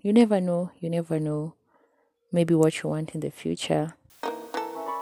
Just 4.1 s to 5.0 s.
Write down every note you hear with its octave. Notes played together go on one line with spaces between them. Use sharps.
E3 A#3 D#4
E3 A4 A#4
C#4 E5
D5 B5 C#6